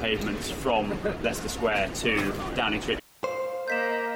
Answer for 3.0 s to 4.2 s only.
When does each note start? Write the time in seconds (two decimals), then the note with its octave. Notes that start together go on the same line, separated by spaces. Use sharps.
3.24 C5 F5
3.68 A#3 D#5 G6 B6 E7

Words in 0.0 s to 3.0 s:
pavements from Leicester Square to Downing Street.